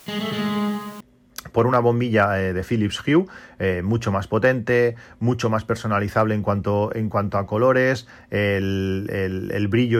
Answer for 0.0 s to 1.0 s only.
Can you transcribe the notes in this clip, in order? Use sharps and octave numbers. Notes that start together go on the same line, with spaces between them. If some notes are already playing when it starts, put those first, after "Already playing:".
G#3
A3
G#3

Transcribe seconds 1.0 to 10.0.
por una bombilla eh, de Philips Hue mucho más potente, mucho más personalizable en cuanto, en cuanto a colores, el, el, brillo